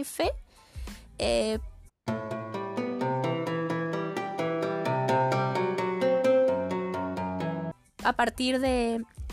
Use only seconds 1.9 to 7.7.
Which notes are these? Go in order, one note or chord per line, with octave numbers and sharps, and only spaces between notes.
A2
A2
G3
B3
C3
E3
E3
E3
G3
G4
E3
G3
C3
C3
G3
F#3
F#3
C4
C4
F#2
F#3
F#2
F#2
E3